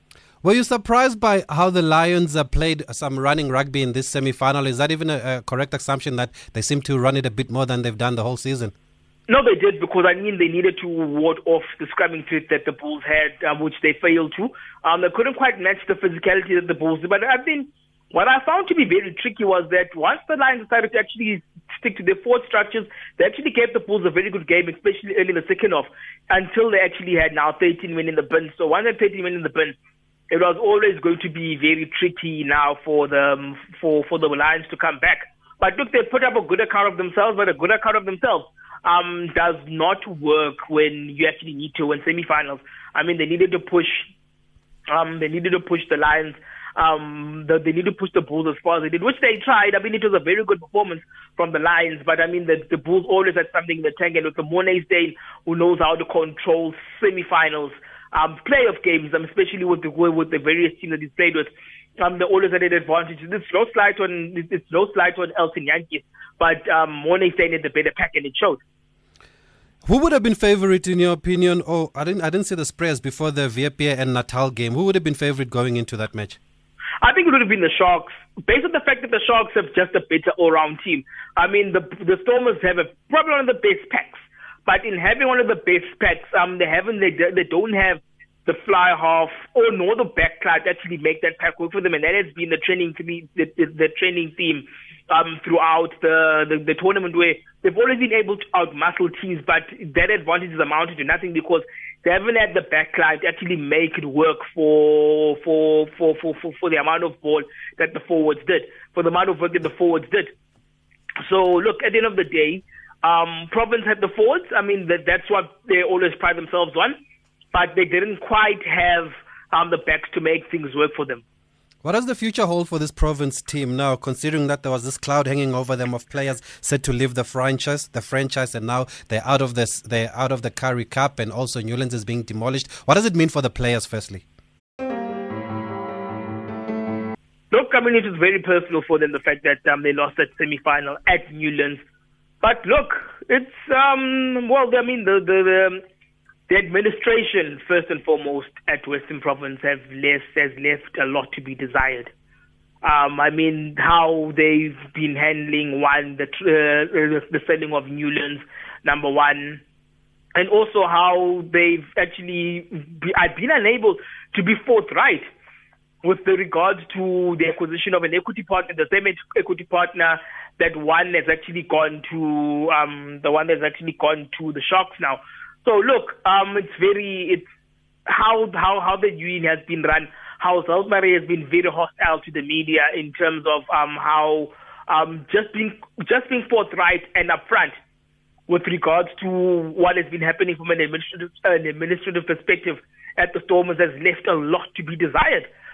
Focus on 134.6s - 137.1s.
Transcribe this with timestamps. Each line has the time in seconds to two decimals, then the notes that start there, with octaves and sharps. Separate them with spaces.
134.79 C4
134.90 G3 A#3
135.09 G3
135.30 A2
135.49 A2
135.68 G3
135.88 G3
136.09 A2
136.27 A2
136.48 A3
136.68 A3
136.87 A2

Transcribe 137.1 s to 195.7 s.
Look, I mean, it is very personal for them the fact that um, they lost that semi-final at Newlands. But look, it's um, well, I mean, the the, the the administration, first and foremost, at Western Province, have left has left a lot to be desired. Um, I mean, how they've been handling one the uh, the selling of Newlands, number one, and also how they've actually be, I've been unable to be forthright with the regards to the acquisition of an equity partner, the same equity partner that one has actually gone to um, the one that's actually gone to the Sharks now. So look, um, it's very it's how how how the union has been run how Zelt Marais has been very hostile to the media in terms of um, how um, just being just being forthright and upfront with regards to what has been happening from an administrative, an administrative perspective at the Stormers has left a lot to be desired.